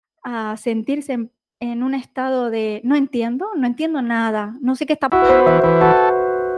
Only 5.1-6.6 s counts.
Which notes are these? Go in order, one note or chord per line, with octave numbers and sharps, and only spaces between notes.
E4 F#4
B4
B3 C5
E3 E5
E3 B4
F#4 A4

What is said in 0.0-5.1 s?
a sentirse en, un estado de no entiendo, no entiendo nada, no sé qué está